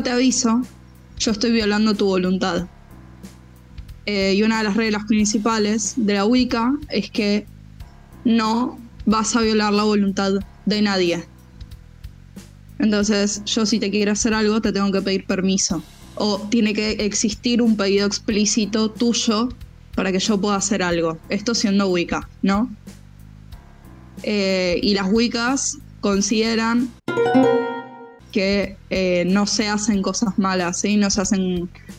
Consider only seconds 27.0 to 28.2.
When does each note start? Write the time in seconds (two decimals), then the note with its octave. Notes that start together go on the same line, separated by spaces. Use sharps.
27.08 F4
27.17 A#4
27.25 F#5
27.34 C4
27.43 A#4